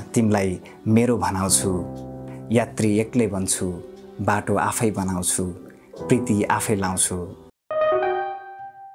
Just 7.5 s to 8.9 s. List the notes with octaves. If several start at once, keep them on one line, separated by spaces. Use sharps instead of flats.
D#5
D#5
F#4
G5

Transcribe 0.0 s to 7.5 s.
तिमीलाई मेरो भनाउँछु। यात्री एक्लै बन्छु बाटो आफै बनाउँछु प्रीति आफै लाउँछु